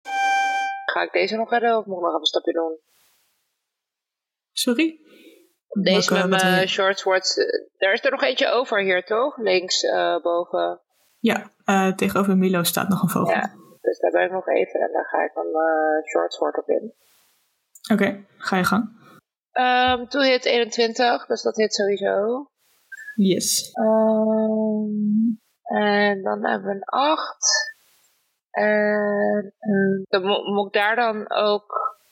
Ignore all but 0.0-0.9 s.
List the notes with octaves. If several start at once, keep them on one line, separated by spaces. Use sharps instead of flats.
G5